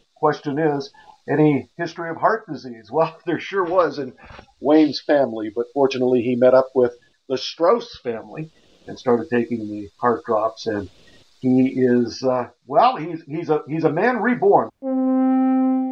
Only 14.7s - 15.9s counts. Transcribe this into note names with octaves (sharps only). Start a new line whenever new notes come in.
C4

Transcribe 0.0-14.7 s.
question is, any history of heart disease? Well, there sure was in Wayne's family, but fortunately he met up with the Strauss family and started taking the heart drops, and he is, uh, well, he's, he's a, he's a man reborn.